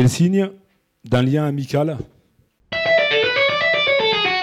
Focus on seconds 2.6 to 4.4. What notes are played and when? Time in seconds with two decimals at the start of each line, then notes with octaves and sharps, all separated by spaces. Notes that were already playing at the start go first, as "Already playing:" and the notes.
2.73 E5
2.86 E5
2.99 D5
3.11 A4
3.24 B4
3.36 C#5
3.50 D5
3.62 E5
3.74 D5
3.87 C#5
4.00 A4
4.13 G#4
4.25 F#4